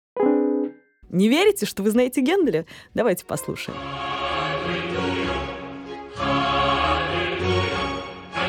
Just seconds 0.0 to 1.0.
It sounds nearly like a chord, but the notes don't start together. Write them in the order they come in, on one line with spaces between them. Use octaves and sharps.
B4 G#4 C4 D4